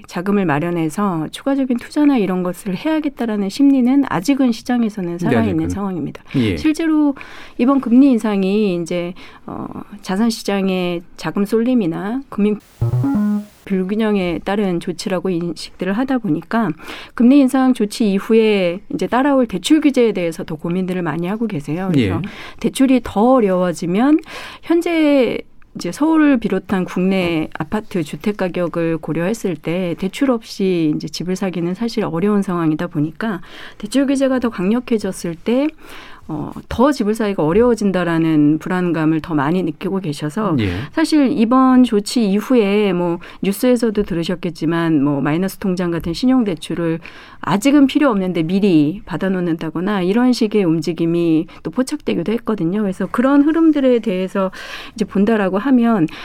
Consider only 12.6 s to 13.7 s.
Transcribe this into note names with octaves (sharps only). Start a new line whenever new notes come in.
A#2
B2
C#4
G#3